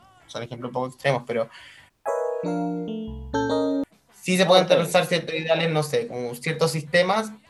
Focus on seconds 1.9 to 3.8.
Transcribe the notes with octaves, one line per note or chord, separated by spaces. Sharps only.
A#4 B4 C#5 D#5 E5 G#5
F3 D4 A#4 F5
A3
C2
A#2 C#4 A4 G6
C#4 A#4 D#5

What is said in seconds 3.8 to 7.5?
sí se pueden pensar ciertos ideales, no sé, como ciertos sistemas